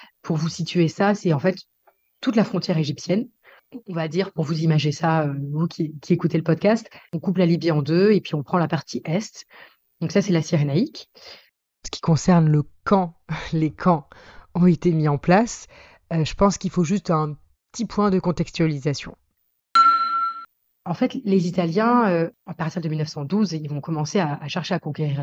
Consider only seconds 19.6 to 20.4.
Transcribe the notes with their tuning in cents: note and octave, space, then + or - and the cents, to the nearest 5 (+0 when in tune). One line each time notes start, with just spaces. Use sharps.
E6 +45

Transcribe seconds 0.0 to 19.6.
Pour vous situer ça, c'est en fait toute la frontière égyptienne on va dire, pour vous imaginer ça, euh, vous qui, écoutez le podcast, on coupe la Libye en deux et puis on prend la partie est. Donc ça, c'est la Cyrénaïque. Ce qui concerne le camp, les camps ont été mis en place. Euh, je pense qu'il faut juste un petit point de contextualisation.